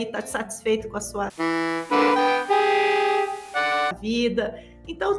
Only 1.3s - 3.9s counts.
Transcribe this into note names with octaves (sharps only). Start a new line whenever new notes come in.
E3
D3 A#3 B4
B3 G5
G4 G#4
D5 F#5